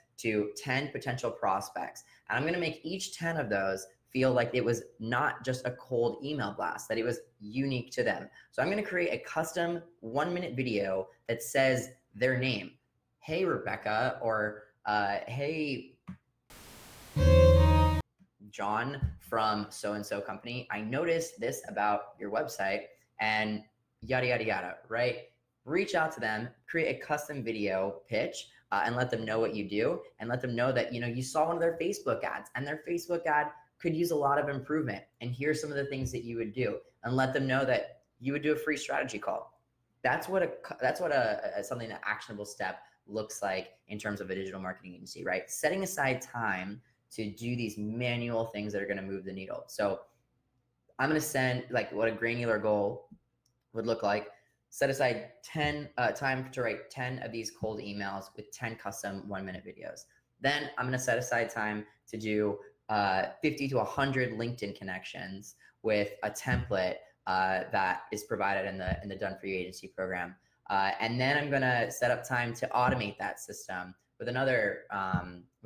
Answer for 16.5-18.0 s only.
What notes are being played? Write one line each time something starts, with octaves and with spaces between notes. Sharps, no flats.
E2 D3 C5 C#5
D#4